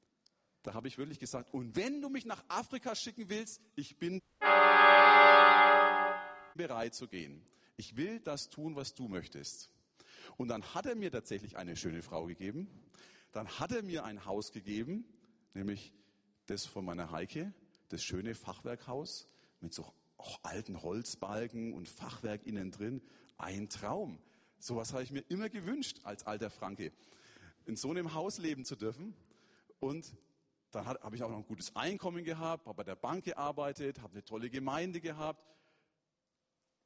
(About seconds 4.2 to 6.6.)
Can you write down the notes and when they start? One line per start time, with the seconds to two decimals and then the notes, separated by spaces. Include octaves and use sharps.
4.44 F#3 G3 D4 G#4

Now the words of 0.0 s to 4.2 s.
da habe ich wirklich gesagt, und wenn du mich nach Afrika schicken willst, ich bin